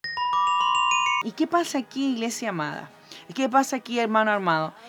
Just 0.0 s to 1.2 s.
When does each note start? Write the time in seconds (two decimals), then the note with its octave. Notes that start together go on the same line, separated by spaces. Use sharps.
0.04 A#6
0.17 B5
0.33 D6
0.47 F7
0.61 C6
0.75 F7
0.91 D#7
1.06 C#7